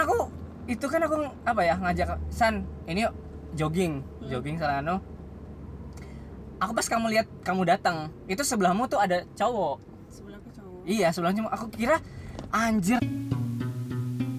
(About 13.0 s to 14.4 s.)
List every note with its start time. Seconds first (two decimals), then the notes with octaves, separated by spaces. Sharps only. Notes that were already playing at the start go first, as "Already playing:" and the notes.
13.01 A#2 C#4
13.31 A#2
13.60 B2
13.90 B2
14.19 B2 C4